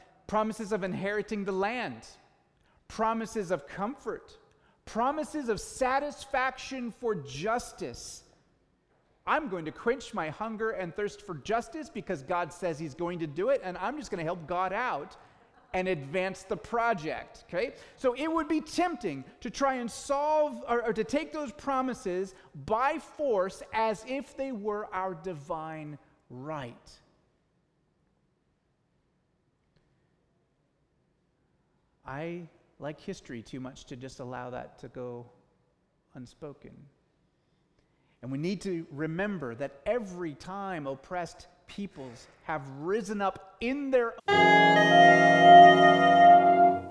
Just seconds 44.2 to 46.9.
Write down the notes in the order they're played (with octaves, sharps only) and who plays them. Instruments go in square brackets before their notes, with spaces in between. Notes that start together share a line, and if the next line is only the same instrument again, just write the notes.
[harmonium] F#2 B2 E3 [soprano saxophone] G#4
[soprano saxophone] D#5
[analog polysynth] F5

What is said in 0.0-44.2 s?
promises of inheriting the land, promises of comfort, promises of satisfaction for justice. I'm going to quench my hunger and thirst for justice because God says He's going to do it, and I'm just going to help God out and advance the project. Okay? So it would be tempting to try and solve or, or, to take those promises by force as if they were our divine right. I like history too much to just allow that to go unspoken. And we need to remember that every time oppressed peoples have risen up in their